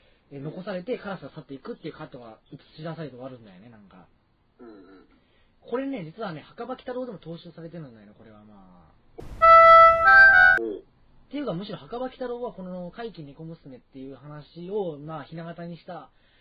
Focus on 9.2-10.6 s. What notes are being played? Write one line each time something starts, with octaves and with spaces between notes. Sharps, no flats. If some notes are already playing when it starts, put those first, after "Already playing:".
E5
G5
F#5